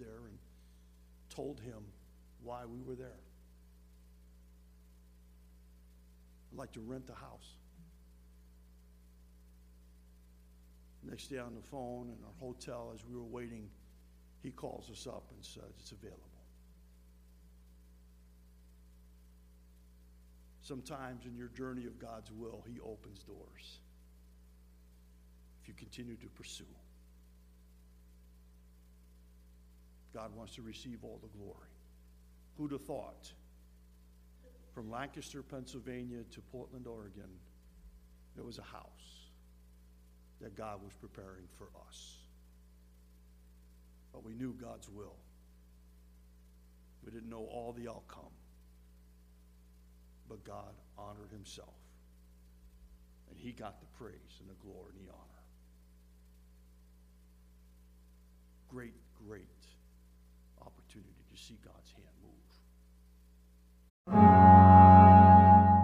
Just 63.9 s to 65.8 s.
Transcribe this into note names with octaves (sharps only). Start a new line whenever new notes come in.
F#2 G#3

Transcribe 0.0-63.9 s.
there, and told him why we were there. I'd like to rent the house. Next day on the phone in our hotel, as we were waiting, he calls us up and says it's available. Sometimes in your journey of God's will, He opens doors if you continue to pursue. God wants to receive all the glory. Who'd have thought? From Lancaster, Pennsylvania to Portland, Oregon, there was a house that God was preparing for us. But we knew God's will. We didn't know all the outcome. But God honored himself. And he got the praise and the glory and the honor. Great, great opportunity to see God's hand move.